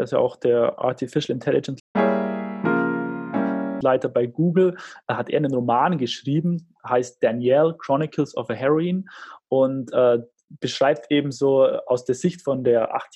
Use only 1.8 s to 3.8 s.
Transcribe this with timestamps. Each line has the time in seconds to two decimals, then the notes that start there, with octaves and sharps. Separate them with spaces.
1.95 G3 A#3 E4 G#4 C#5
2.64 C#3 F3 A#3 F4 A#4
3.33 G3 A#3 C#4 E4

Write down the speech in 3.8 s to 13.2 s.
Leiter bei Google. Da hat er einen Roman geschrieben, heißt Danielle Chronicles of a Heroine. Und äh, beschreibt eben so aus der Sicht von der acht